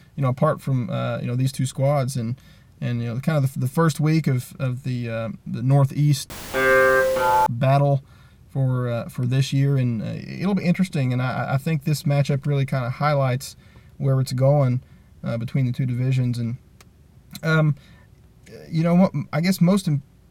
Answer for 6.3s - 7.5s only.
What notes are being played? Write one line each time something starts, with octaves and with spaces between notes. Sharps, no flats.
C3
B2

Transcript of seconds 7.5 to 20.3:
battle for uh, for this year, and uh, it'll be interesting, and I, I think this matchup really kind of highlights where it's going uh, between the two divisions, and um, you know, I guess most